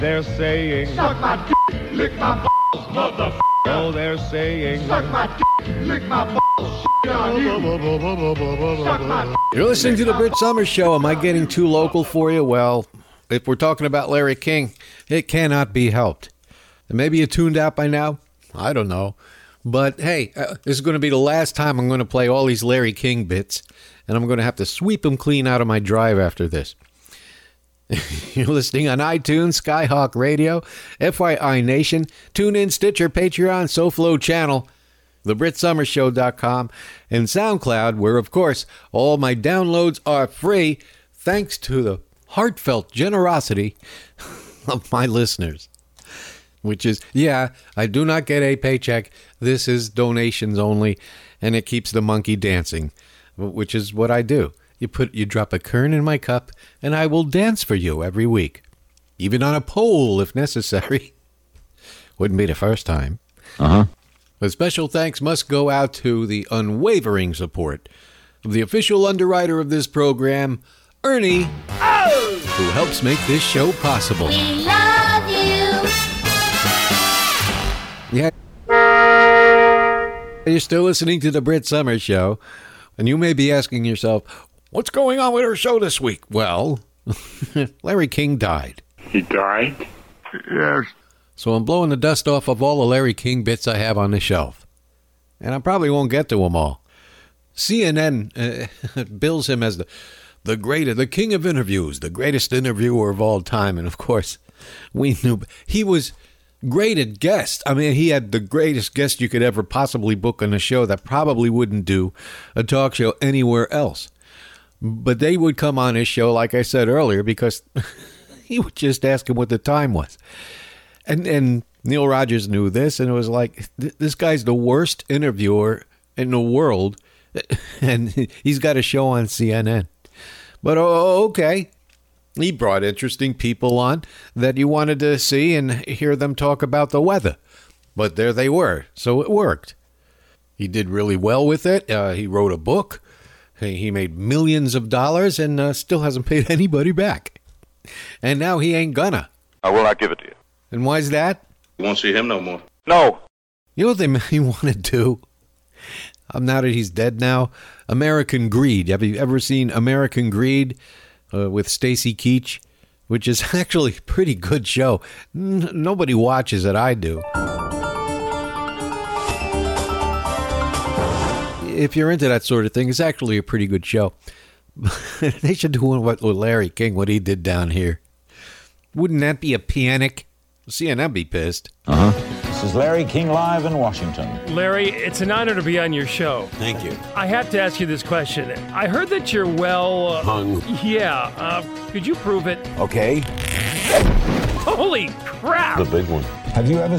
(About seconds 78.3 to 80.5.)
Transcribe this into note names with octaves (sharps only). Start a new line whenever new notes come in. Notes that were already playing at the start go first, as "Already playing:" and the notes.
A#3 G#4 A#4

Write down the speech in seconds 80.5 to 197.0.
you're still listening to the Brit Somers Show, and you may be asking yourself, what's going on with our show this week? Well, Larry King died. He died? Yes. So I'm blowing the dust off of all the Larry King bits I have on the shelf. And I probably won't get to them all. CNN uh, bills him as the the greatest, the king of interviews, the greatest interviewer of all time. And of course, we knew he was great at guests. I mean, he had the greatest guest you could ever possibly book on a show that probably wouldn't do a talk show anywhere else. But they would come on his show, like I said earlier, because he would just ask him what the time was. And and Neil Rogers knew this, and it was like, this guy's the worst interviewer in the world, and he's got a show on CNN. But oh, okay, he brought interesting people on that you wanted to see and hear them talk about the weather. But there they were, so it worked. He did really well with it. Uh, he wrote a book. He he made millions of dollars and uh, still hasn't paid anybody back. And now he ain't gonna. I will not give it to you. And why's that? You won't see him no more. No. You know what they may want to do? Um, now that he's dead now, American Greed. Have you ever seen American Greed uh, with Stacy Keach? Which is actually a pretty good show. N- nobody watches it. I do. If you're into that sort of thing, it's actually a pretty good show. they should do one with with Larry King, what he did down here. Wouldn't that be a panic? CNN be pissed. Uh huh. This is Larry King live in Washington. Larry, it's an honor to be on your show. Thank you. I have to ask you this question. I heard that you're well. Uh, Hung. Yeah. Uh, could you prove it? Okay. Holy crap! The big one. Have you ever